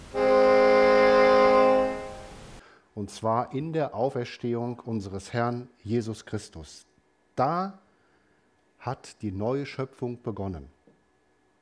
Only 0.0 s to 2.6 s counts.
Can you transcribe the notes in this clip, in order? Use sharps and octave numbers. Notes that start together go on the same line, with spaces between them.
G#3 C4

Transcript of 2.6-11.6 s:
Und zwar in der Auferstehung unseres Herrn Jesus Christus. Da hat die neue Schöpfung begonnen.